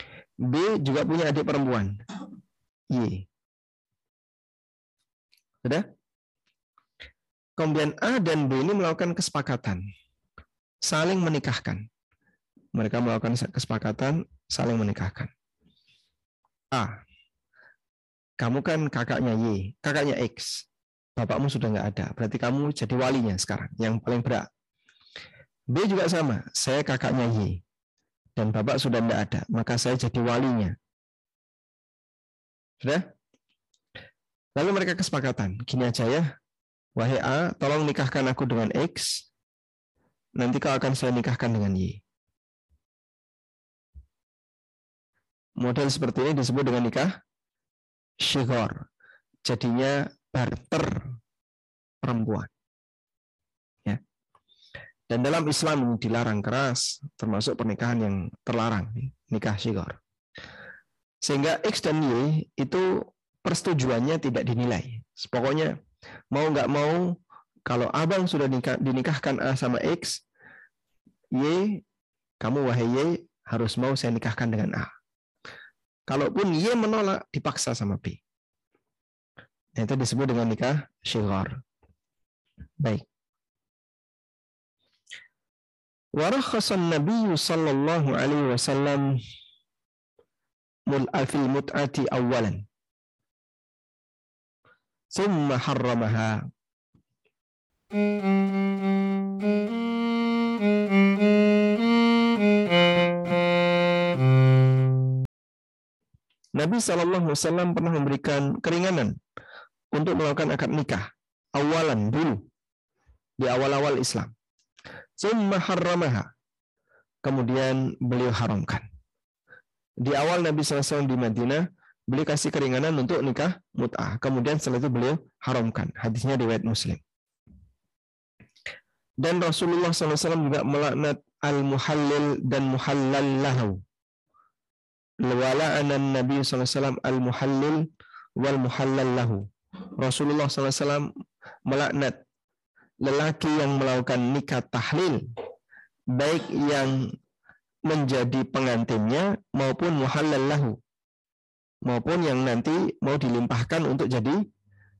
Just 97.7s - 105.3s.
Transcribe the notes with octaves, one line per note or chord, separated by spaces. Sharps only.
G#3
G3
G3
G3
G#3
A#3
G#3
G3
G#3
A#3
G#3
F3
F3
C3